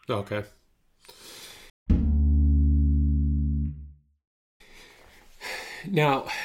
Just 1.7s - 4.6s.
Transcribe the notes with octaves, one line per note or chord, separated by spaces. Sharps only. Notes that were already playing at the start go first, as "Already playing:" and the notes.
D2 C#4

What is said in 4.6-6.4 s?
Now,